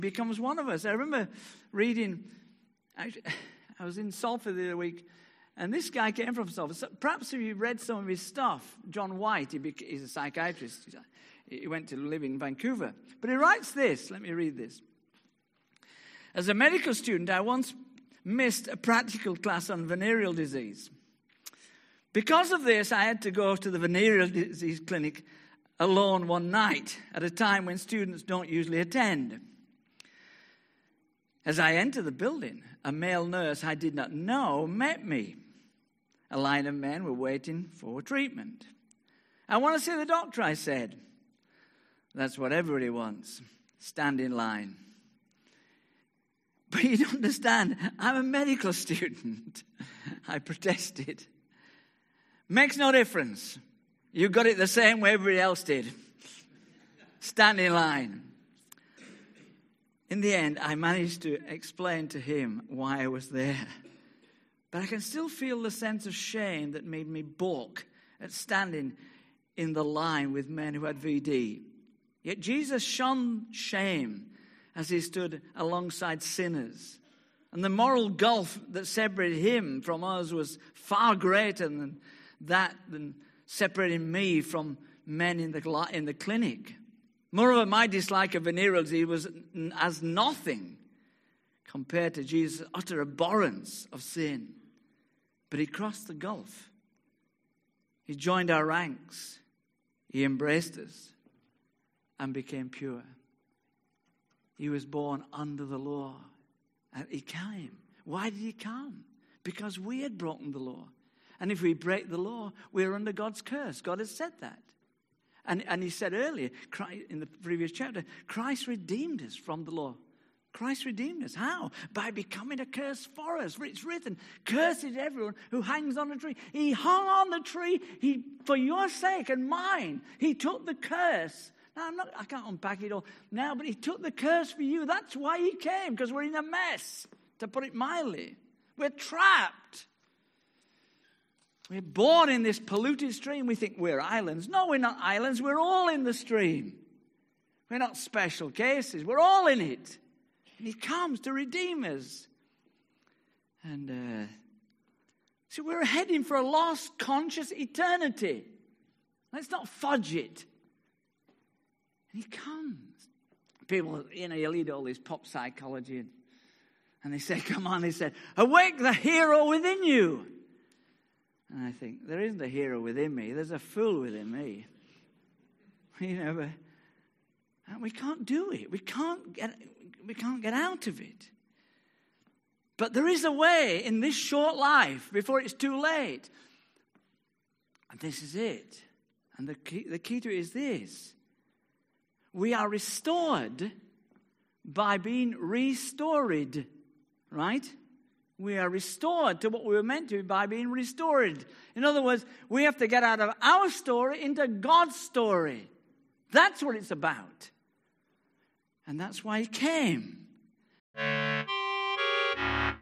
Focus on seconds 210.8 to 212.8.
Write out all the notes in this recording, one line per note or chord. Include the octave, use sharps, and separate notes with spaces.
D3 A3 C#5
G4 G5 C6
G4 G#4 A#4 C#5 G5 C#6
D2 A2 C#4 F#4